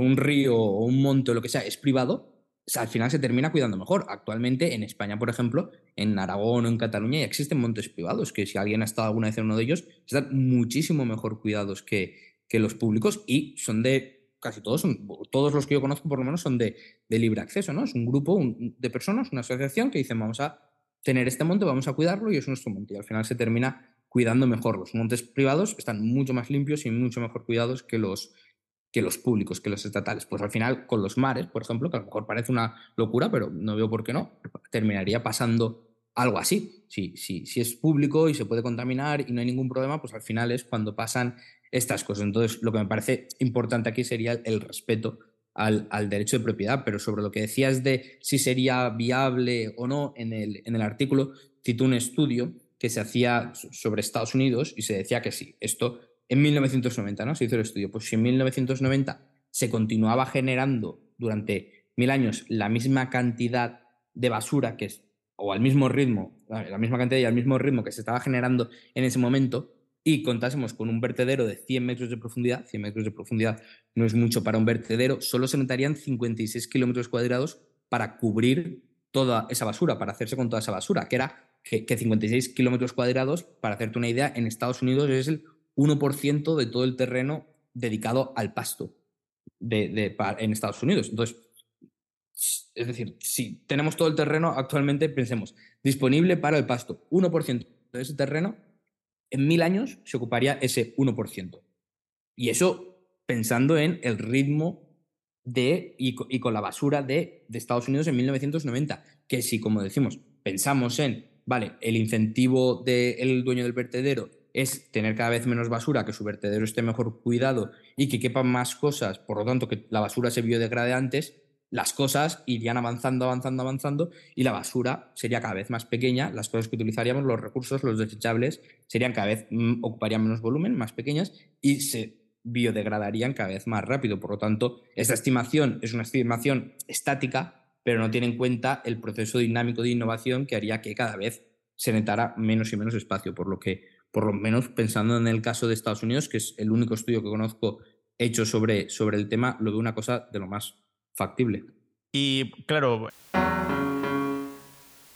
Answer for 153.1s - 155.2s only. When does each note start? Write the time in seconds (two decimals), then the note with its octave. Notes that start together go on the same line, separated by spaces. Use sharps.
153.34 E2 F#3
153.69 C#3
154.03 C#3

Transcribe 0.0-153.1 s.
un río o un monte o lo que sea es privado, al final se termina cuidando mejor. Actualmente en España, por ejemplo, en Aragón o en Cataluña ya existen montes privados, que si alguien ha estado alguna vez en uno de ellos, están muchísimo mejor cuidados que, que los públicos y son de, casi todos, son, todos los que yo conozco por lo menos son de, de libre acceso, ¿no? Es un grupo de personas, una asociación que dicen vamos a tener este monte, vamos a cuidarlo y es nuestro monte. Y al final se termina cuidando mejor. Los montes privados están mucho más limpios y mucho mejor cuidados que los, que los públicos, que los estatales. Pues al final, con los mares, por ejemplo, que a lo mejor parece una locura, pero no veo por qué no, terminaría pasando algo así. Si, si, si es público y se puede contaminar y no hay ningún problema, pues al final es cuando pasan estas cosas. Entonces, lo que me parece importante aquí sería el respeto al, al, derecho de propiedad, pero sobre lo que decías de si sería viable o no, en el, en el artículo cito un estudio que se hacía sobre Estados Unidos y se decía que sí, esto en 1990, ¿no? Se hizo el estudio. Pues si en 1990 se continuaba generando durante mil años la misma cantidad de basura que es, o al mismo ritmo, la misma cantidad y al mismo ritmo que se estaba generando en ese momento, y contásemos con un vertedero de 100 metros de profundidad, 100 metros de profundidad no es mucho para un vertedero, solo se necesitarían 56 kilómetros cuadrados para cubrir toda esa basura, para hacerse con toda esa basura, que era que, que 56 kilómetros cuadrados, para hacerte una idea, en Estados Unidos es el 1% de todo el terreno dedicado al pasto de, en Estados Unidos. Entonces, es decir, si tenemos todo el terreno actualmente, pensemos, disponible para el pasto, 1% de ese terreno, en mil años se ocuparía ese 1%. Y eso pensando en el ritmo de, y, con la basura de, Estados Unidos en 1990, que si, como decimos, pensamos en, vale, el incentivo del dueño del vertedero es tener cada vez menos basura, que su vertedero esté mejor cuidado y que quepan más cosas, por lo tanto que la basura se biodegrade antes, las cosas irían avanzando, avanzando, avanzando y la basura sería cada vez más pequeña, las cosas que utilizaríamos, los recursos, los desechables, serían cada vez, mm, ocuparían menos volumen, más pequeñas y se biodegradarían cada vez más rápido. Por lo tanto, esta estimación es una estimación estática, pero no tiene en cuenta el proceso dinámico de innovación que haría que cada vez se netara menos y menos espacio, por lo que por lo menos pensando en el caso de Estados Unidos, que es el único estudio que conozco hecho sobre, sobre el tema, lo veo una cosa de lo más factible. Y claro,